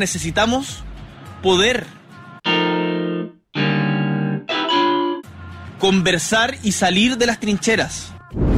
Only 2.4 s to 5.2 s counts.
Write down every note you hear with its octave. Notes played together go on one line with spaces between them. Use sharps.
F3 A3 D#4 A#4
D3 D#3 G3 A#3 C4 C#4
D#4 E4 G4 G#4 B4 E5
D4 F4 C#5 B5